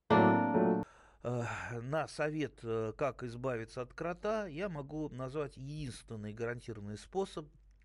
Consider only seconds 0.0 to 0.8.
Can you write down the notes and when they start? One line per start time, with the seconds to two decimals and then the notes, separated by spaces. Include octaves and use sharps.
0.10 A2 F#3 A#3 C4 D4
0.54 A#2 F#3 A3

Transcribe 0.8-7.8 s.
на совет, как избавиться от крота, я могу назвать единственный гарантированный способ